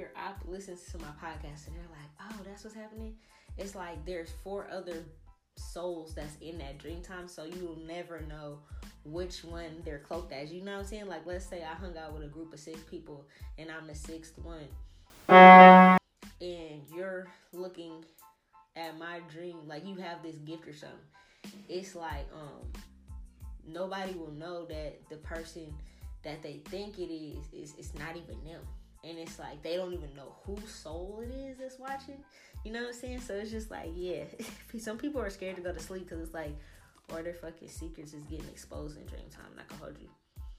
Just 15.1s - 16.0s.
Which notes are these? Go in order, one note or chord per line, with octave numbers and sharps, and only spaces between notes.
F#3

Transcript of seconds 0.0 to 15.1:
your op listens to my podcast and they're like, oh, that's what's happening. It's like there's four other souls that's in that dream time, so you'll never know which one they're cloaked as. You know what I'm saying? Like, let's say I hung out with a group of six people and I'm the sixth one,